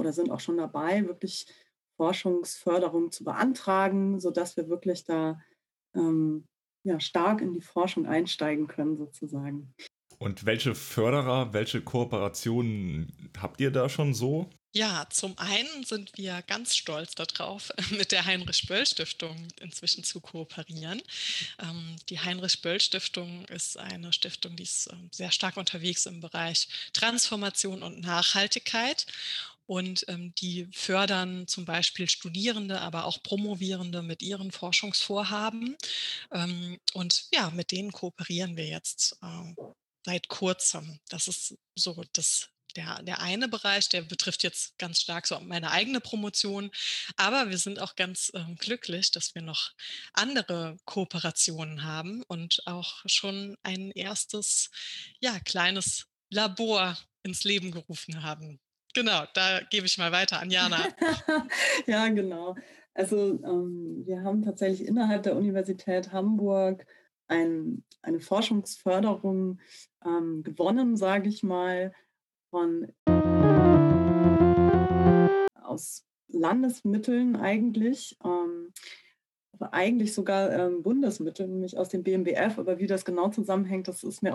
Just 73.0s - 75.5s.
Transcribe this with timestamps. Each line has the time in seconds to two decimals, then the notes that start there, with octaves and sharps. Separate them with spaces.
73.07 F2 D#4
73.24 F2
73.40 D3 G#4
73.50 G4
73.56 F2 F#4
73.65 F4
73.73 D3 E4
73.90 F2
74.07 F3
74.24 F2
74.40 F2 F4
74.57 F2
74.68 G4
74.73 F2 F#4
74.90 F2
75.06 F3 G4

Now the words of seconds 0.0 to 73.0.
oder sind auch schon dabei, wirklich Forschungsförderung zu beantragen, sodass wir wirklich da ähm, ja, stark in die Forschung einsteigen können, sozusagen. Und welche Förderer, welche Kooperationen habt ihr da schon so? Ja, zum einen sind wir ganz stolz darauf, mit der Heinrich-Böll-Stiftung inzwischen zu kooperieren. Ähm, die Heinrich-Böll-Stiftung ist eine Stiftung, die ist ähm, sehr stark unterwegs im Bereich Transformation und Nachhaltigkeit. Und ähm, die fördern zum Beispiel Studierende, aber auch Promovierende mit ihren Forschungsvorhaben. und ja, mit denen kooperieren wir jetzt äh, seit kurzem. Das ist so das der, der eine Bereich, der betrifft jetzt ganz stark so meine eigene Promotion. Aber wir sind auch ganz äh, glücklich, dass wir noch andere Kooperationen haben und auch schon ein erstes, ja, kleines Labor ins Leben gerufen haben. Genau, da gebe ich mal weiter an Jana. ja, genau. Also ähm, wir haben tatsächlich innerhalb der Universität Hamburg ein, eine Forschungsförderung ähm, gewonnen, sage ich mal, von